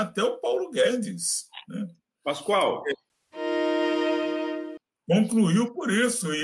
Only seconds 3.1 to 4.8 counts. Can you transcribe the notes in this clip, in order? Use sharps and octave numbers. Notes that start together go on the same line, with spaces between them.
D#4 F4 A#4 D#5